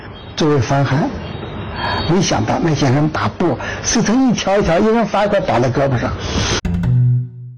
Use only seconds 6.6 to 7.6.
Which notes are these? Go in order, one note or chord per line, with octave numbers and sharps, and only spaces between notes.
F2
F3
B2